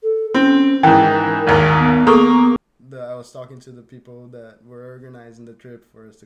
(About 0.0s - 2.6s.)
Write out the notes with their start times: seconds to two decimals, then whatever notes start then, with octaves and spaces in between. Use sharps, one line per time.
0.03 A4
0.34 C4 C#4
0.83 G#2 E3 A#4 G5
1.47 G#1 D#2 A#4
1.79 B3
2.07 A#3 B3 G#4 A4 C#6